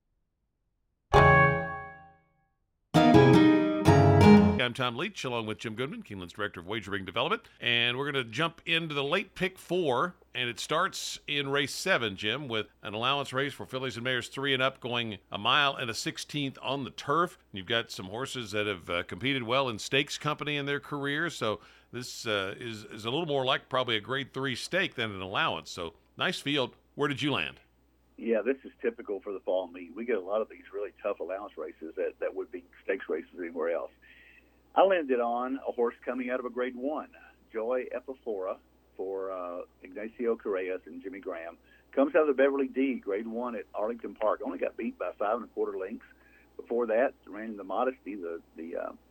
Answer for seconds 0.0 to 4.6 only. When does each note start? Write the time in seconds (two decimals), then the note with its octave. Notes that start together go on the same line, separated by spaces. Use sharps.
1.14 E2 C#3 E3 G#3 G#4 C#5 G5
2.94 A#3 B3 D#4 A#4 D#5 F5
3.14 C3 G3 E4 G#4 G#5
3.33 G3 D#4
3.85 D2 G2 C#3 E4 G#5 A#5
4.21 D2 G2 G#3 D4 A#4
4.37 F2